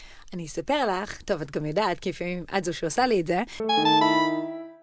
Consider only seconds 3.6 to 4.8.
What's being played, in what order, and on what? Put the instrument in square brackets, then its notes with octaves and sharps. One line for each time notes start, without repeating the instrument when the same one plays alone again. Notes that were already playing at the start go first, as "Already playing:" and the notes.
Already playing: [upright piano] A3 A4
[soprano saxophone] G#5
[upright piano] D#3
[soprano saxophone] A5
[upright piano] E4 [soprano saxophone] B5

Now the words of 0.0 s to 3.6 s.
אני אספר לך, טוב, את גם יודעת, כי לפעמים את זו שעושה לי את זה,